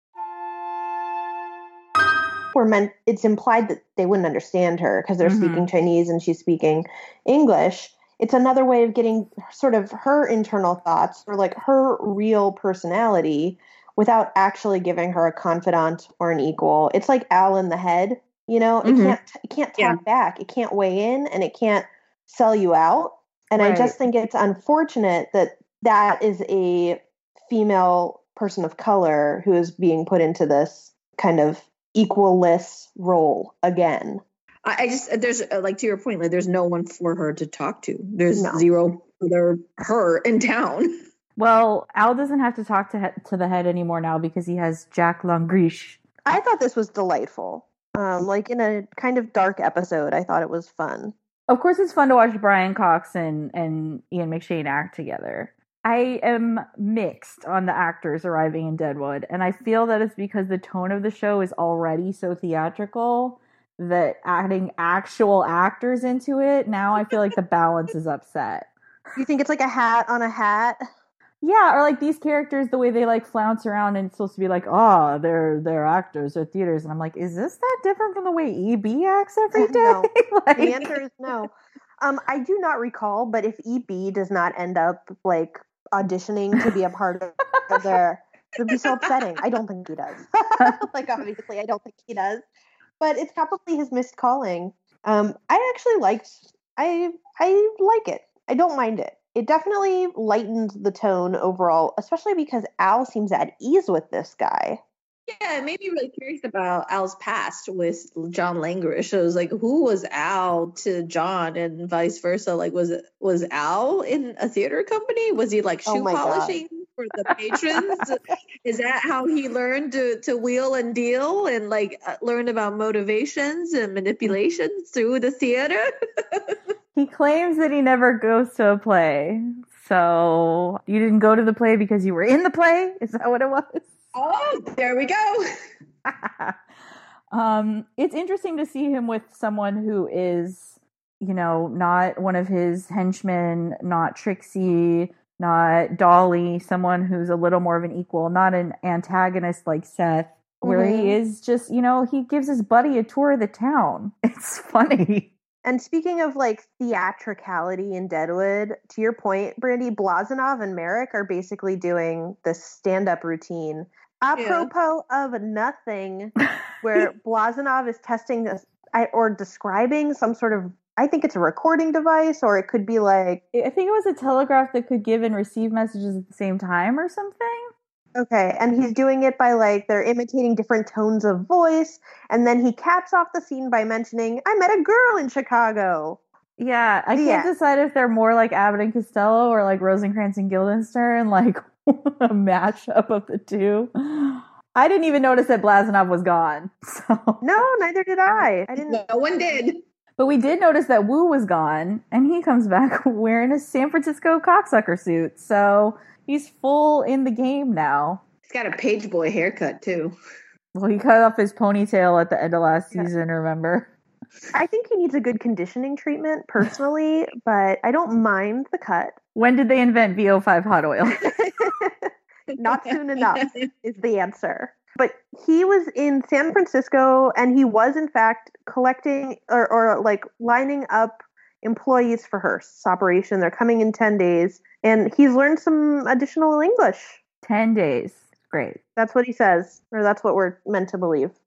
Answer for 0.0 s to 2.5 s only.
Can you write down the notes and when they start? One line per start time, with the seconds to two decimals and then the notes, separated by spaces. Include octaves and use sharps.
0.16 F4 A5
1.95 D#6 G6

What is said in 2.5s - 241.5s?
were meant, it's implied that they wouldn't understand her because they're Mhm. speaking Chinese and she's speaking English it's another way of getting sort of her internal thoughts or like her real personality without actually giving her a confidant or an equal. It's like Al in the head, you know, it Mhm. can't it can't talk Yeah. back. It can't weigh in and it can't sell you out. And I just think it's unfortunate that that is a female person of color who is being put into this kind of equal equalless role again. I, I just there's uh, like to your point, like there's no one for her to talk to. There's No. zero other her in town. Well, Al doesn't have to talk to he- to the head anymore now because he has Jack Langrish. I thought this was delightful. Um, like in a kind of dark episode, I thought it was fun. Of course, it's fun to watch Brian Cox and, and Ian McShane act together. I am mixed on the actors arriving in Deadwood, and I feel that it's because the tone of the show is already so theatrical that adding actual actors into it, now I feel like the balance is upset. You think it's like a hat on a hat? Yeah, or like these characters, the way they like flounce around and it's supposed to be like, oh, they're they're actors or theaters, and I'm like, is this that different from the way EB acts every day? No. like, The answer is no. Um, I do not recall, but if EB does not end up like auditioning to be a part of, their, it would be so upsetting. I don't think he does. like obviously, I don't think he does. But it's probably his missed calling. Um, I actually liked. I I like it. I don't mind it. It definitely lightened the tone overall, especially because Al seems at ease with this guy. Yeah, it made me really curious about Al's past with John Langrish. I was like, who was Al to John, and vice versa? Like, was it was Al in a theater company? Was he like Oh shoe God. polishing for the patrons? Is that how he learned to to wheel and deal and like uh, learn about motivations and manipulations through the theater? He claims that he never goes to a play. So you didn't go to the play because you were in the play? Is that what it was? Oh, there we go. um, it's interesting to see him with someone who is, you know, not one of his henchmen, not Trixie, not Dolly, someone who's a little more of an equal, not an antagonist like Seth, where Mhm. he is just, you know, he gives his buddy a tour of the town. It's funny. And speaking of like theatricality in Deadwood, to your point, Brandi, Blazanov and Merrick are basically doing this stand up routine. Apropos of nothing, where Blazanov is testing this or describing some sort of, I think it's a recording device, or it could be like, I think it was a telegraph that could give and receive messages at the same time or something. okay, and he's doing it by like, they're imitating different tones of voice. And then he caps off the scene by mentioning, I met a girl in Chicago. Yeah, I Yeah. can't decide if they're more like Abbott and Costello or like Rosencrantz and Guildenstern, like a mashup of the two. I didn't even notice that Blazanov was gone. So, No, neither did I. I didn't. No one did. but we did notice that Wu was gone, and he comes back wearing a San Francisco cocksucker suit. So he's full in the game now. He's got a page boy haircut too. Well, he cut off his ponytail at the end of last Yeah. season. Remember? I think he needs a good conditioning treatment personally, but I don't mind the cut. When did they invent VO5 hot oil? Not soon enough is the answer. But he was in San Francisco and he was in fact collecting or, or like lining up employees for Hearst's operation. They're coming in 10 days and he's learned some additional English. Ten days. Great. That's what he says, or that's what we're meant to believe.